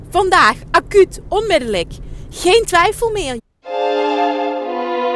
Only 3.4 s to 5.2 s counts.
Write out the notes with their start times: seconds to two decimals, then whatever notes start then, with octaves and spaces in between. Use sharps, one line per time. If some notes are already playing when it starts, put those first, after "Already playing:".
3.67 D4 G#4 C5 F5 A5
4.62 B3 F4 B4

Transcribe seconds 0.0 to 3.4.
Vandaag, acuut, onmiddellijk. Geen twijfel meer.